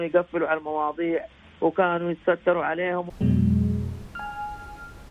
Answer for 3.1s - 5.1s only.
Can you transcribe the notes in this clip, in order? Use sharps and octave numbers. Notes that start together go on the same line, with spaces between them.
F2 B2 F#3 G#3
G#5 F6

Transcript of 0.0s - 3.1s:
يقفلوا على المواضيع وكانوا يتستروا عليهم